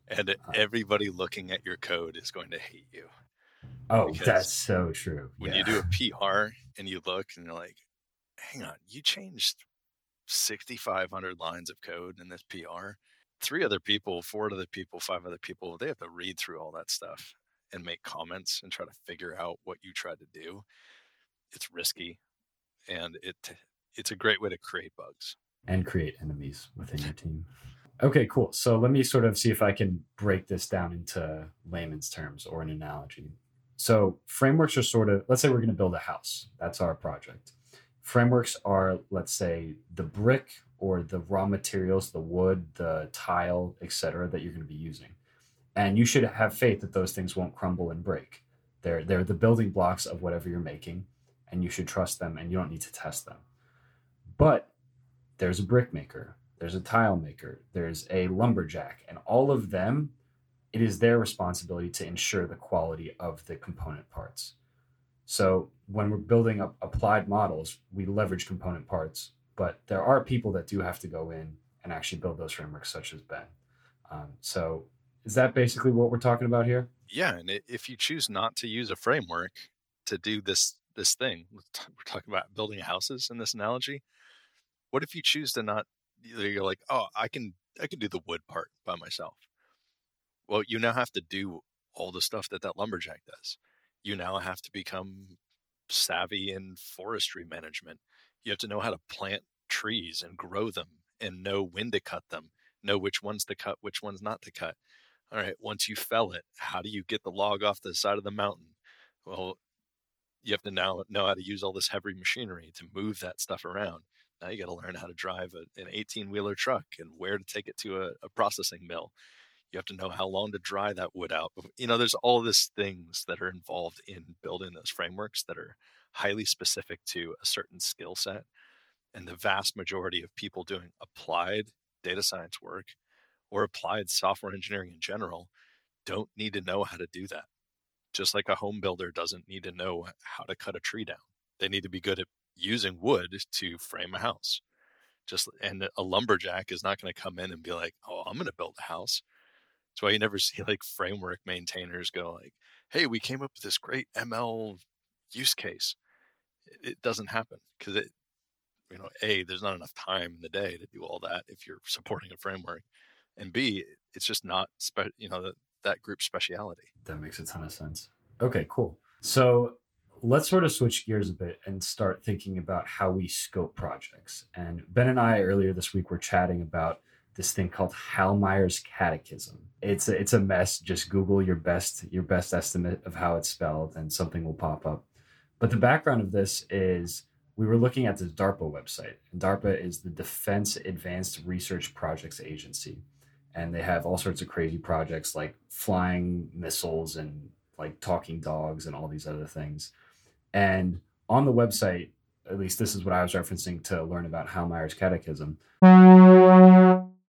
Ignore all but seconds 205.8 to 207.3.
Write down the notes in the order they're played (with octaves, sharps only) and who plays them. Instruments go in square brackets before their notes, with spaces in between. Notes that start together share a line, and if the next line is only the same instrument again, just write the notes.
[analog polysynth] F#3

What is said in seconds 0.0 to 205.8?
And uh, everybody looking at your code is going to hate you. Oh, that's so true. When yeah. you do a PR and you look and you're like, hang on, you changed 6,500 lines of code in this PR. Three other people, four other people, five other people, they have to read through all that stuff and make comments and try to figure out what you tried to do. It's risky and it it's a great way to create bugs and create enemies within your team. Okay, cool. So let me sort of see if I can break this down into layman's terms or an analogy. So frameworks are sort of let's say we're going to build a house. That's our project. Frameworks are, let's say, the brick or the raw materials, the wood, the tile, etc., that you're going to be using. And you should have faith that those things won't crumble and break. They're, they're the building blocks of whatever you're making, and you should trust them and you don't need to test them. But there's a brick maker, there's a tile maker, there's a lumberjack, and all of them, it is their responsibility to ensure the quality of the component parts. So when we're building up applied models, we leverage component parts, but there are people that do have to go in and actually build those frameworks, such as Ben. Um, so is that basically what we're talking about here? Yeah, and if you choose not to use a framework to do this this thing, we're talking about building houses in this analogy. What if you choose to not? You're like, oh, I can I can do the wood part by myself. Well, you now have to do all the stuff that that lumberjack does you now have to become savvy in forestry management. You have to know how to plant trees and grow them and know when to cut them, know which ones to cut, which ones not to cut. All right, once you fell it, how do you get the log off the side of the mountain? Well, you have to now know how to use all this heavy machinery to move that stuff around. Now you got to learn how to drive a, an 18 wheeler truck and where to take it to a, a processing mill you have to know how long to dry that wood out you know there's all these things that are involved in building those frameworks that are highly specific to a certain skill set and the vast majority of people doing applied data science work or applied software engineering in general don't need to know how to do that. Just like a home builder doesn't need to know how to cut a tree down. They need to be good at using wood to frame a house. Just and a lumberjack is not going to come in and be like oh i'm going to build a house that's why you never see like framework maintainers go like, "Hey, we came up with this great ML use case." It doesn't happen because it, you know, a there's not enough time in the day to do all that if you're supporting a framework, and b it's just not spe- you know that that group speciality. That makes a ton of sense. Okay, cool. So let's sort of switch gears a bit and start thinking about how we scope projects. And Ben and I earlier this week were chatting about this thing called Hal Heilmeier's Catechism. It's a, it's a mess. Just Google your best your best estimate of how it's spelled, and something will pop up. But the background of this is we were looking at the DARPA website, and DARPA is the Defense Advanced Research Projects Agency, and they have all sorts of crazy projects like flying missiles and like talking dogs and all these other things. And on the website, at least this is what I was referencing to learn about Hal Heilmeier's Catechism.